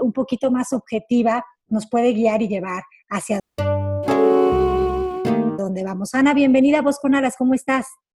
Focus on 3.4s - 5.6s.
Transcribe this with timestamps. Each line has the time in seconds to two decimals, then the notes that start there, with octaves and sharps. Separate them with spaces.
3.58 G2 D4
4.08 G#3 C#4 F#4 G#4 A4 C#5 E5
4.52 C2
5.25 D#3 A3 A#3 D#4 G4